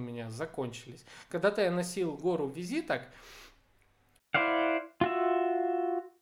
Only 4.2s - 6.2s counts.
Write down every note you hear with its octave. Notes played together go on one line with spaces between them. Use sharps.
E4 C5 D5 F5 F#5
F4 F#4 E5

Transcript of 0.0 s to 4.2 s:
меня закончились. Когда-то я носил гору визиток,